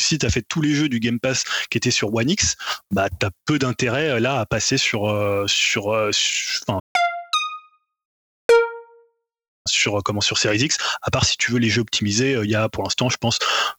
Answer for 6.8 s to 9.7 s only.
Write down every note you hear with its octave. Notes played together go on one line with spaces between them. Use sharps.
F5
D#6
A#4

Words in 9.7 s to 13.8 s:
sur euh, comment sur Series X. À part si tu veux les jeux optimisés, euh, il y a pour l'instant, je pense